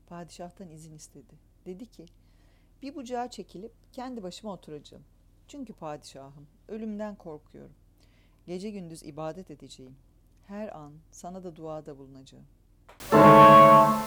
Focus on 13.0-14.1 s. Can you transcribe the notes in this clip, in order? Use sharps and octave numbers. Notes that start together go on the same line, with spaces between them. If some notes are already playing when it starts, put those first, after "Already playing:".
D3 D#3 G#3 A3 A4 C5 C#5 A5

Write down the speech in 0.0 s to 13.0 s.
Padişahtan izin istedi. Dedi ki, bir bucağa çekilip kendi başıma oturacağım. Çünkü padişahım, ölümden korkuyorum. Gece gündüz ibadet edeceğim. Her an sana da duada bulunacağım.